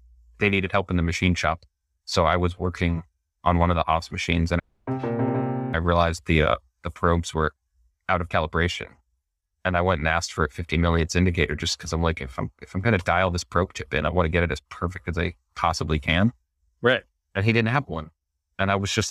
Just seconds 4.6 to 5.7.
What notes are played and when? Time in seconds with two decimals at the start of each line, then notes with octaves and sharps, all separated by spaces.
4.87 C3
5.03 A#2
5.19 C3
5.28 A#2
5.34 C3